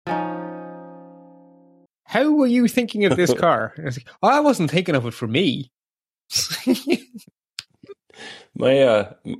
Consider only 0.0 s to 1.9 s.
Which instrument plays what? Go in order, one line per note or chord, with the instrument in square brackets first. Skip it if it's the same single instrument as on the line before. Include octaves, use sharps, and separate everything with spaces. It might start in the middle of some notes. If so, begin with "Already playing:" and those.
[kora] F3 C#4 D#4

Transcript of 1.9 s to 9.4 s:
How were you thinking of this car? I was like, oh, I wasn't thinking of it for me. My uh,